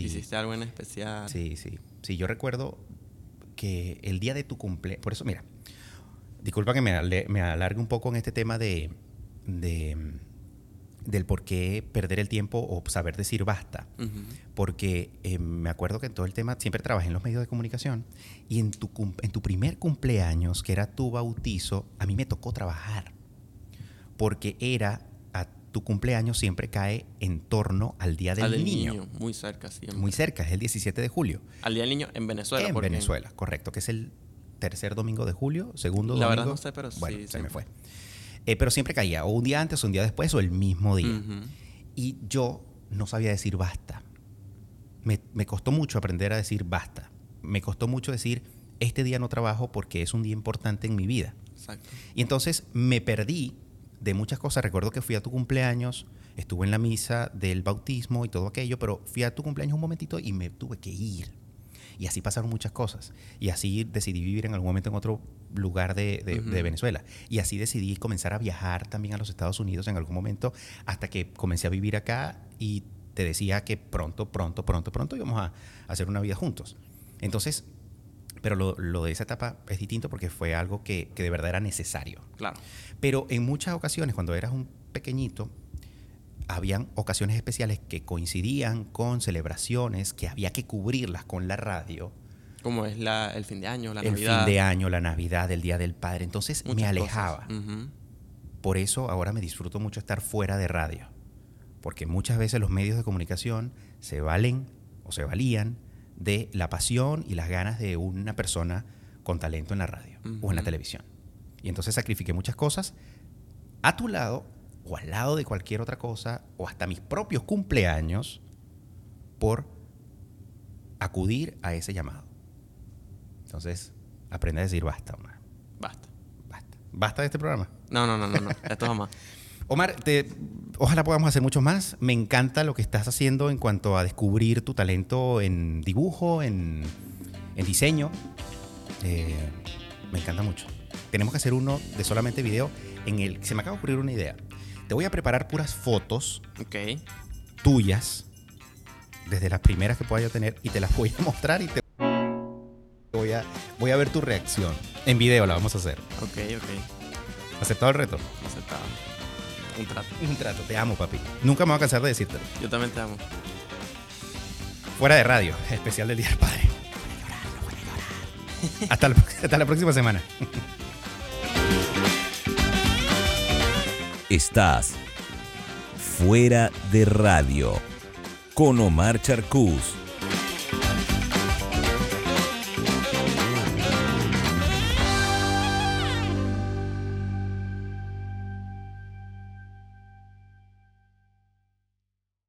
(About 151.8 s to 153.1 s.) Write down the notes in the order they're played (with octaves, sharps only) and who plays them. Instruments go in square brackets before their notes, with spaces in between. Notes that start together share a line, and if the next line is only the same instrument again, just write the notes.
[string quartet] B2 A#3 C#4 E4